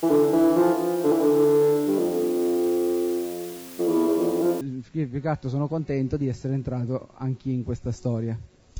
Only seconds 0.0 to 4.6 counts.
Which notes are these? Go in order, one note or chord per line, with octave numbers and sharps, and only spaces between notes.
E3
D3
E3
F3
D3
E3
D3
G2
F2
F2
E2
E2
F2
F3